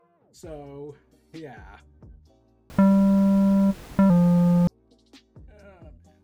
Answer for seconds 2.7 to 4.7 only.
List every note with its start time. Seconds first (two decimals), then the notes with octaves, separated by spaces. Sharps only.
2.78 G3
3.99 G3
4.10 F3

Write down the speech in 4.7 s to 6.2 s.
Um,